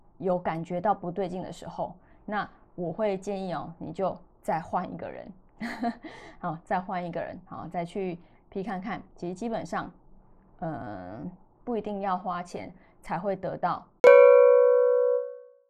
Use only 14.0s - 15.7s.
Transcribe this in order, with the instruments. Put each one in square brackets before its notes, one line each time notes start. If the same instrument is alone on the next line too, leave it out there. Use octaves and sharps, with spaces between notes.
[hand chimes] B4 C#5